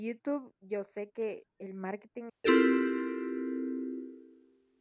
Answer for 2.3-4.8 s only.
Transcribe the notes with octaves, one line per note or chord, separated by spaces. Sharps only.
C4 E4 F4 G4 A4 A#4